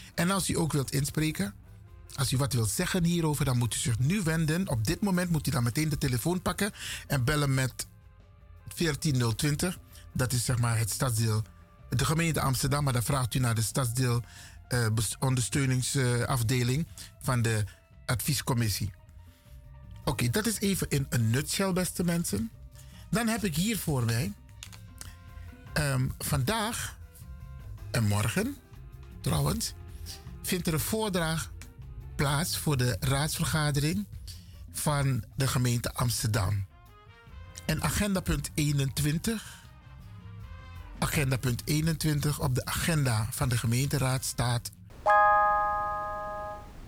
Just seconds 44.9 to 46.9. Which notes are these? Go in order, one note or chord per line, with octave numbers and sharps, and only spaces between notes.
D#5 G#5 C6 D#6 G#6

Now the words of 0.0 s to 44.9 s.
En als u ook wilt inspreken, als u wat wilt zeggen hierover, dan moet u zich nu wenden. Op dit moment moet u dan meteen de telefoon pakken en bellen met 14020. Dat is zeg maar het stadsdeel, de gemeente Amsterdam, maar dan vraagt u naar de stadsdeel uh, ondersteuningsafdeling van de adviescommissie. Oké, dat is even in een nutshell, beste mensen. Dan heb ik hier voor mij um, vandaag en morgen, trouwens, vindt er een voordracht plaats voor de raadsvergadering van de gemeente Amsterdam. En agenda punt 21, agenda punt 21 op de agenda van de gemeenteraad staat